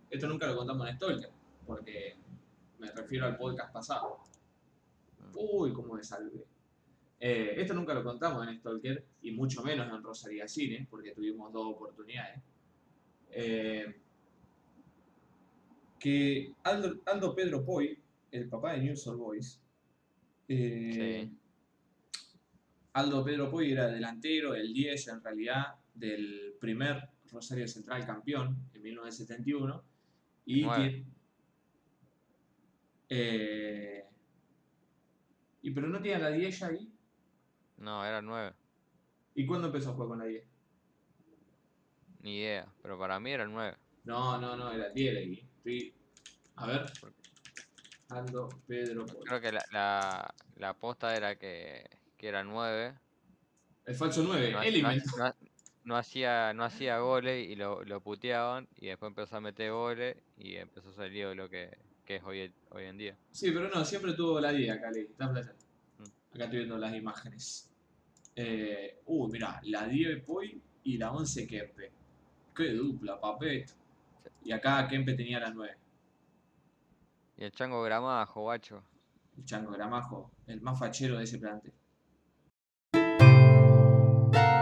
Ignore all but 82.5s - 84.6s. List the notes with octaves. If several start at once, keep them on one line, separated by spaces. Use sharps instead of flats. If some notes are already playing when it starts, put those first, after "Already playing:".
E4 A4
A2 C3 C5 D6 D#7
A4 A#4 F5 F#5 A#5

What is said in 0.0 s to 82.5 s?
Esto nunca lo contamos en Stalker, porque me refiero al podcast pasado. Uy, cómo me salvé. Eh, esto nunca lo contamos en Stalker, y mucho menos en Rosaria Cine, porque tuvimos dos oportunidades. Eh, que Aldo, Aldo Pedro Poi, el papá de News All Boys, eh, Sí. Aldo Pedro Poi era delantero, el 10 en realidad, del primer Rosario Central campeón en 1971. Y tiene- eh, y pero no tiene la 10 ya ahí. No, era 9. ¿Y cuándo empezó a jugar con la 10? Ni idea. Pero para mí era 9. No, no, no, era 10 ahí. Estoy- A ver. Aldo Pedro Poi. Creo que la, la, la aposta era que, que era 9. El falso 9, No, él no- no- no hacía, no hacía goles y lo, lo puteaban. Y después empezó a meter goles y empezó a salir lo que, que es hoy, hoy en día. Sí, pero no, siempre tuvo la 10 acá. Mm. Acá estoy viendo las imágenes. Eh, uh, mirá, la 10 Poi y la 11 Kempe. Qué dupla, papet. Sí. Y acá Kempe tenía la 9. Y el chango gramajo, guacho. El chango gramajo, el más fachero de ese plantel.